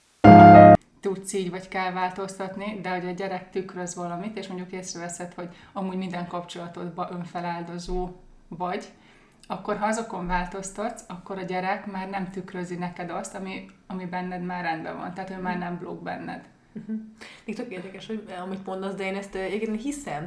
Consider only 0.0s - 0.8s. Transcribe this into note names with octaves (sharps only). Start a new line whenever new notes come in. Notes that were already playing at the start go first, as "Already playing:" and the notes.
G#2 F3 F5
F5
D#5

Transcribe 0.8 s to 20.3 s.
tudsz így, vagy kell változtatni, de hogy a gyerek tükröz valamit, és mondjuk észreveszed, hogy amúgy minden kapcsolatodban önfeláldozó vagy, akkor ha azokon változtatsz, akkor a gyerek már nem tükrözi neked azt, ami, ami benned már rendben van. Tehát ő már nem blokk benned. Még tök érdekes, hogy eh, amit mondasz, de én ezt eh, igen hiszem.